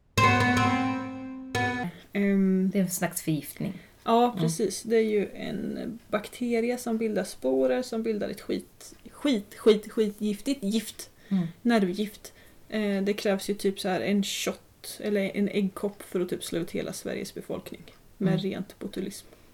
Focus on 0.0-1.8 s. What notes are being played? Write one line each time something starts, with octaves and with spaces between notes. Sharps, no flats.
C4
B3
B3
C4
B3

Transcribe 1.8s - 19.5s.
Ehm, det är en slags förgiftning. ja, Mm. precis. Det är ju en bakterie som bildar sporer som bildar ett skit, skit, skit, skitgiftigt gift. Mm. Nervgift. Eh, det krävs ju typ så här en shot eller en äggkopp för att typ slå ut hela Sveriges befolkning. Med Mm. rent botulism.